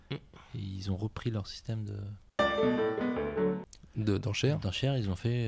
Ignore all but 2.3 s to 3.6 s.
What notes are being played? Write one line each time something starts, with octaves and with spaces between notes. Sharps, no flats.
C#2 D5
A3
B2
A2
G#3 B3
D2
D3 F#3 A3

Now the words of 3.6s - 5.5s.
De- D'enchères. d'enchères. Ils ont fait.